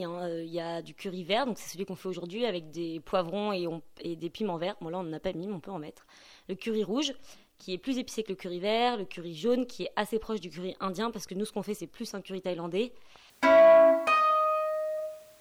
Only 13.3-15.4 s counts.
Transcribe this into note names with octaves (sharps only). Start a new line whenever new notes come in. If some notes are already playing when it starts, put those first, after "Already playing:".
C#4 E4
D#5